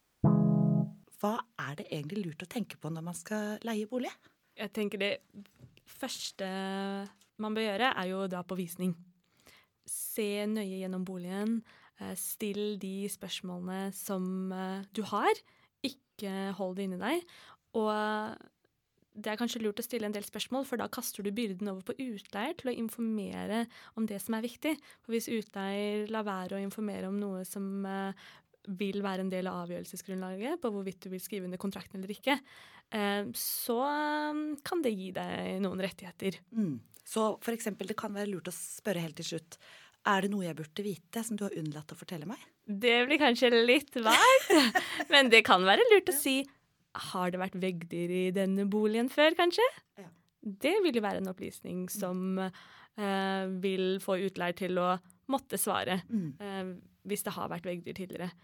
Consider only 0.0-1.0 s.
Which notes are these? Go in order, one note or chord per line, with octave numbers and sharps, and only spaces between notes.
C#3 E3 F#3 G#3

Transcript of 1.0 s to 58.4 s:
Hva er det egentlig lurt å tenke på når man skal leie bolig? Jeg tenker det første man bør gjøre, er jo å dra på visning. Se nøye gjennom boligen. eh, Still de spørsmålene som eh, du har. Ikke hold det inni deg. Og det er kanskje lurt å stille en del spørsmål, for da kaster du byrden over på utleier til å informere om det som er viktig. For hvis utleier lar være å informere om noe som eh, vil være en del av avgjørelsesgrunnlaget på hvorvidt du vil skrive under kontrakten eller ikke, eh, så eh, kan det gi deg noen rettigheter. Mm. Så eksempel, det kan være lurt å spørre helt til slutt. Er det noe jeg burde vite som du har unnlatt å fortelle meg? Det blir kanskje litt vagt, men det kan være lurt å si har det vært veggdyr i denne boligen før, kanskje? Ja. Det vil jo være en opplysning som uh, vil få utleier til å måtte svare Mm. uh, hvis det har vært veggdyr tidligere.